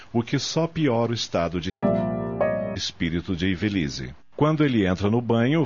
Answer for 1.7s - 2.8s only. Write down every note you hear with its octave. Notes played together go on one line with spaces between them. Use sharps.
C2 A#2 F3 D5 E5
C#5 D#5